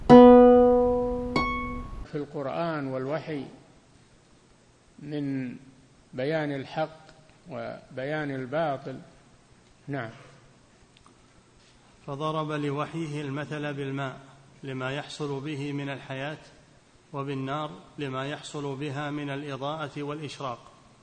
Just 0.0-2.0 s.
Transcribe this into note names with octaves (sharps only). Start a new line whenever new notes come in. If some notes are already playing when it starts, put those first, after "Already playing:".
B3
C#6